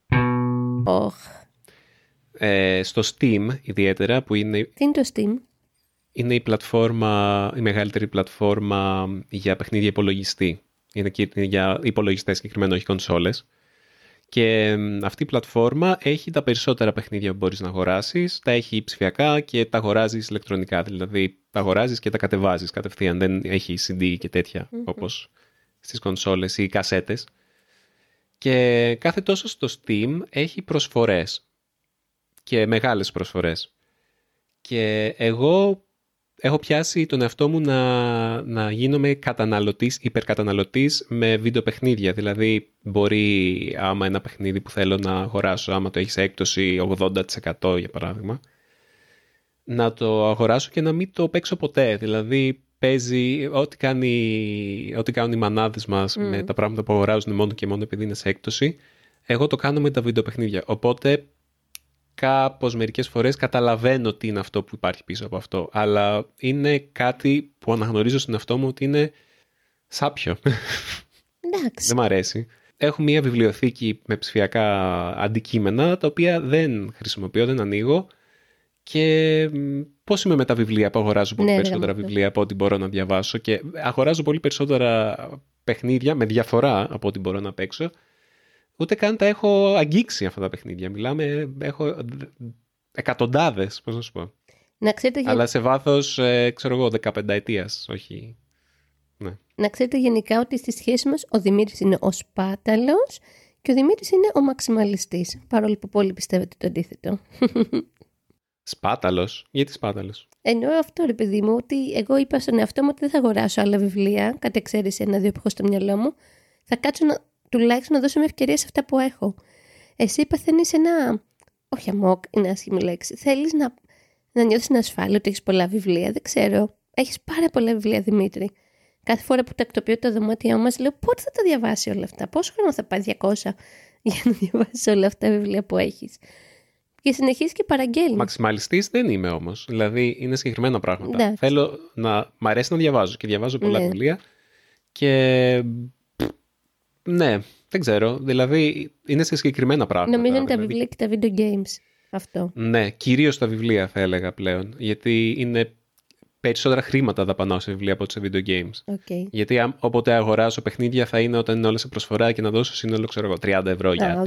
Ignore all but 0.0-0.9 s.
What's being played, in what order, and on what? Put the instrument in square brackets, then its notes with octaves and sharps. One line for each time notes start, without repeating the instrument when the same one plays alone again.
[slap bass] B2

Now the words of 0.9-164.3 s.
Oh. Ε, στο Steam ιδιαίτερα που είναι... Τι είναι το Steam? Είναι η πλατφόρμα, η μεγαλύτερη πλατφόρμα για παιχνίδια υπολογιστή. Είναι και για υπολογιστές συγκεκριμένα, όχι κονσόλες. Και αυτή η πλατφόρμα έχει τα περισσότερα παιχνίδια που μπορείς να αγοράσεις, τα έχει ψηφιακά και τα αγοράζεις ηλεκτρονικά, δηλαδή τα αγοράζεις και τα κατεβάζεις κατευθείαν, δεν έχει CD και τέτοια mm-hmm. όπως στις κονσόλες ή κασέτες. Και κάθε τόσο στο Steam έχει προσφορές και μεγάλες προσφορές. Και εγώ έχω πιάσει τον εαυτό μου να, να γίνομαι καταναλωτής, υπερκαταναλωτής με βίντεο παιχνίδια. Δηλαδή μπορεί άμα ένα παιχνίδι που θέλω να αγοράσω, άμα το έχεις σε έκπτωση 80% για παράδειγμα, να το αγοράσω και να μην το παίξω ποτέ. Δηλαδή παίζει ό,τι, κάνει, ό,τι κάνουν οι μανάδες μας με τα πράγματα που αγοράζουν μόνο και μόνο επειδή είναι σε έκπτωση. Εγώ το κάνω με τα βίντεο παιχνίδια. Οπότε κάπως μερικές φορές καταλαβαίνω τι είναι αυτό που υπάρχει πίσω από αυτό. Αλλά είναι κάτι που αναγνωρίζω στον εαυτό μου ότι είναι σάπιο. Εντάξει. Δεν μ' αρέσει. Έχω μια βιβλιοθήκη με ψηφιακά αντικείμενα, τα οποία δεν χρησιμοποιώ, δεν ανοίγω. Και πώς είμαι με τα βιβλία που αγοράζω πολύ Ναι, ρε, περισσότερα γαμώτο. βιβλία από ό,τι μπορώ να διαβάσω. Και αγοράζω πολύ περισσότερα παιχνίδια με διαφορά από ό,τι μπορώ να παίξω. Ούτε καν τα έχω αγγίξει αυτά τα παιχνίδια. Μιλάμε, έχω εκατοντάδες, πώς να σου πω. Να ξέρετε, γεν- Αλλά σε βάθος, ξέρω εγώ, 15 ετίας, όχι. Ναι. να ξέρετε γενικά ότι στη σχέση μας ο Δημήτρης είναι ο σπάταλος και ο Δημήτρης είναι ο μαξιμαλιστής. Παρόλο που πολλοί πιστεύετε το αντίθετο. Σπάταλος; Γιατί σπάταλος; Εννοώ αυτό ρε παιδί μου, ότι εγώ είπα στον εαυτό μου ότι δεν θα αγοράσω άλλα βιβλία, κατ' εξαίρεση ένα-δύο που έχω στο μυαλό μου. Θα κάτσω να, τουλάχιστον να δώσω μια ευκαιρία σε αυτά που έχω. Εσύ παθαίνει ένα. Όχι αμόκ, είναι άσχημη λέξη. Θέλεις να, να νιώθεις την ασφάλεια ότι έχεις πολλά βιβλία. Δεν ξέρω. Έχεις πάρα πολλά βιβλία, Δημήτρη. Κάθε φορά που τακτοποιώ το δωμάτιό μας, λέω πότε θα τα διαβάσει όλα αυτά; Πόσο χρόνο θα πάει 200 για να διαβάσει όλα αυτά τα βιβλία που έχεις; Και συνεχίζει και παραγγέλνεις. Μαξιμαλιστής δεν είμαι όμως. Δηλαδή είναι συγκεκριμένα πράγματα. Εντάξει. Θέλω να. Μ' αρέσει να διαβάζω και διαβάζω πολλά Ναι. βιβλία. Και. Ναι, δεν ξέρω. Δηλαδή είναι σε συγκεκριμένα πράγματα. Νομίζω είναι τα δηλαδή. βιβλία και τα video games. Αυτό. Ναι, κυρίως τα βιβλία θα έλεγα πλέον. Γιατί είναι περισσότερα χρήματα δαπανάω σε βιβλία από ότι σε video games. Okay. Γιατί αν, όποτε αγοράσω παιχνίδια θα είναι όταν είναι όλα σε προσφορά και να δώσω σύνολο ξέρω εγώ, 30 ευρώ για Α, οκ.